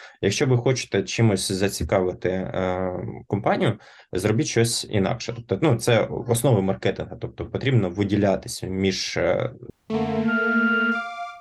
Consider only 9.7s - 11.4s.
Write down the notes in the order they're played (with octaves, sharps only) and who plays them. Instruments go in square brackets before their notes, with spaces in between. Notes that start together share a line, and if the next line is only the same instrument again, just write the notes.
[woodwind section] F#2 D3 [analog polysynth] A3 A#3
[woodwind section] F6
[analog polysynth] F5 D6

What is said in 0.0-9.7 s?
Якщо ви хочете чимось зацікавити е, компанію, зробіть щось інакше. Тобто, ну, Це основи маркетингу, тобто потрібно виділятися між е,